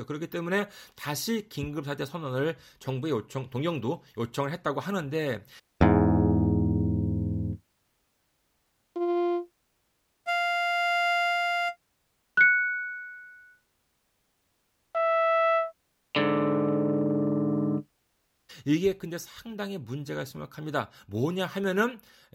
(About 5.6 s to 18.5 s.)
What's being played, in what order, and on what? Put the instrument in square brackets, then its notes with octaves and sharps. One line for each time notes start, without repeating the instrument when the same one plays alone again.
[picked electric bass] E2 G#2
[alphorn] F4
[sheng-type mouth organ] F5
[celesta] F#6 C#7
[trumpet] E5
[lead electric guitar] G#2 D3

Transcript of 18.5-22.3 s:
이게 근데 상당히 문제가 심각합니다. 뭐냐 하면은